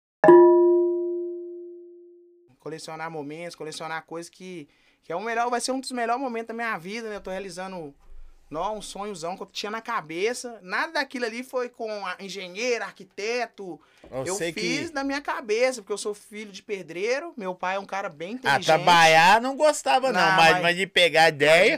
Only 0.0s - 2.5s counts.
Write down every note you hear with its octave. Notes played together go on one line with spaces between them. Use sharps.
F4 D#5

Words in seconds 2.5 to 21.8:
Colecionar momentos, colecionar coisas que, que é o melhor, vai ser um dos melhores momentos da minha vida, né? Eu tô realizando não, um sonhozão que eu tinha na cabeça. Nada daquilo ali foi com engenheiro, arquiteto. Eu fiz que- da minha cabeça, porque eu sou filho de pedreiro. Meu pai é um cara bem Ah, inteligente. trabalhar não gostava, não, Não, mas, mas- mas de pegar ideia.